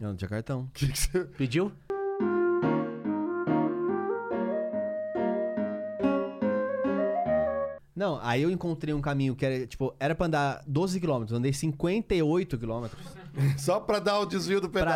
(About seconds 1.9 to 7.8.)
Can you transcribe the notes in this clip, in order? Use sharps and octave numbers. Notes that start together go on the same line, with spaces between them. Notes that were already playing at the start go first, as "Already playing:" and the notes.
Already playing: G4
G#2 F4
D#3 A#3 C#4 F4
G#2 D#4
F4
D#3 A#3 C#4 D#4 F4
D#4
F4
G#2 G4
A#4
G3 A#3 F4 C#5
C#5
D#5
G#2 D#5
G3 A#3 F4
G#2
G3 C#4
G#2 C5
C#5
C5
G3 C#4 C#5
D#5
F5
D#2 D#5
C#5